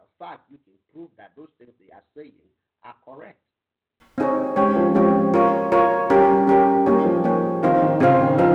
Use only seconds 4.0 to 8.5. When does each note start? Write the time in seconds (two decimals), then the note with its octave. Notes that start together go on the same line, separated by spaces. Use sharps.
4.18 C4 D#4 G#4 C#5
4.56 G#3 C4 C#4 G4 C#5 G5
4.76 F3
4.95 F3 G#3 C4 G4 C#5 G5
5.34 F4 A#4 C#5
5.72 F4 A#4 C#5
6.10 G3 C#4 G4 A#4
6.29 G3
6.47 C#4 G4 A#4
6.86 G3 A#3 D#4 G#4 C#5 G5
7.05 F3
7.24 A#3 D#4 G#4 C#5 G5
7.63 D#3 C4 F4 C5 F5
7.82 D#3
8.00 C#3 C4 F4 C5 F5
8.20 D#3
8.38 F3 D#4 F5